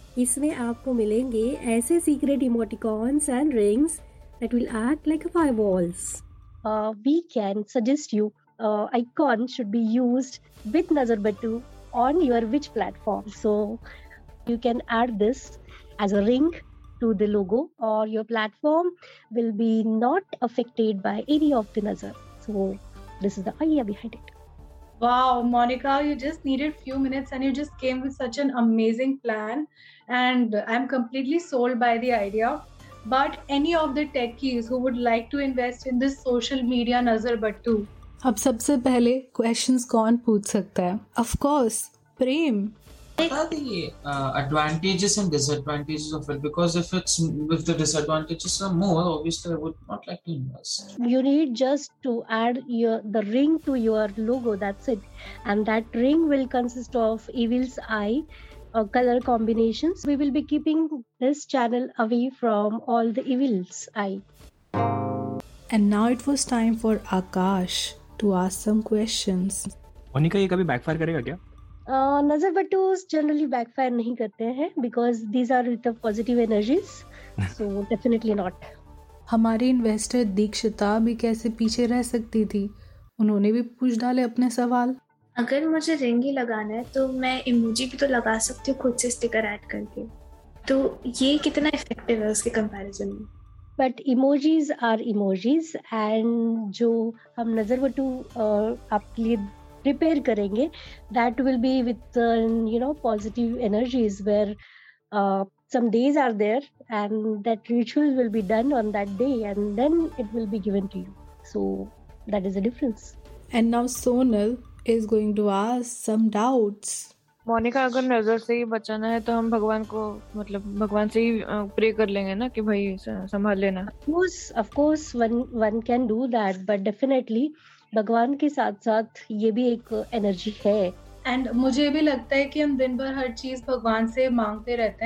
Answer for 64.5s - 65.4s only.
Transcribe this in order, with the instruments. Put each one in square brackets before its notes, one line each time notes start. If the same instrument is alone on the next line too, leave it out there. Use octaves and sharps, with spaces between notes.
[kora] G#2 C3 A#3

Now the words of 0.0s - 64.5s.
इसमें आपको मिलेंगे ऐसे secret emoticons and rings will act like fireballs. Uh, we can suggest you uh, icon should be used with Nazar Batu on your which platform. So you can add this as a ring to the logo or your platform will be not affected by any of the nazar. So this is the idea behind it. Wow, Monica, you just needed few minutes and you just came with such an amazing plan. And I'm completely sold by the idea. But any of the techies who would like to invest in this social media nazar battu, अब सबसे पहले questions कौन पूछ सकता है of course Prem What are the uh, advantages and disadvantages of it? Because if it's if the disadvantages are more, obviously I would not like to invest. You need just to add your the ring to your logo. That's it, and that ring will consist of evil's eye, uh, color combinations. We will be keeping this channel away from all the evil's eye.